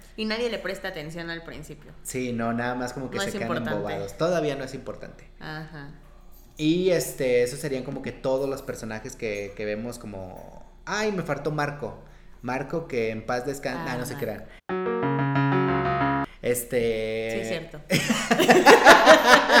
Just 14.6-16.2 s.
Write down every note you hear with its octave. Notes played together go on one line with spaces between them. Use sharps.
F#3
A#3
C#3
C#3
C#3
F#3
C#2
C#2
C#3